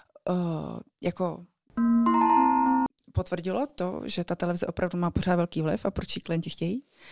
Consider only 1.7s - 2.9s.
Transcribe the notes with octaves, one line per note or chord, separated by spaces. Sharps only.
A#3
E4 C6
A#5
A5
A#5
C4
C4